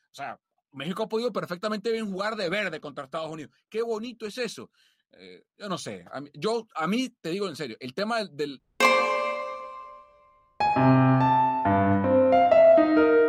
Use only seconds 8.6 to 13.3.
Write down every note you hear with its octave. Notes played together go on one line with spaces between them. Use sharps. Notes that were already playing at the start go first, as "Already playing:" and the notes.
C5 D5 C6
G#5
C3
A5
G2
C4
F5
E5
D#4
A#4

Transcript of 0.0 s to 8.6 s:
O sea, México ha podido perfectamente bien jugar de verde contra Estados Unidos. Qué bonito es eso. Eh, yo no sé, a yo a mí te digo en serio, el tema de,